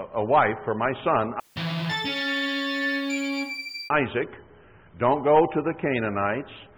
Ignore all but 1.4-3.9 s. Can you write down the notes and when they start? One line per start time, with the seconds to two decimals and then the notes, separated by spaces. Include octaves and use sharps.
1.57 E3 F3
1.89 A4 A6
2.05 C#4
3.10 D7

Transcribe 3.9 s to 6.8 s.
Isaac. Don't go to the Canaanites.